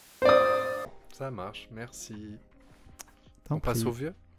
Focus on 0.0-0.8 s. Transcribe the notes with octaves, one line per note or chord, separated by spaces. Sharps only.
C5 D5 D#6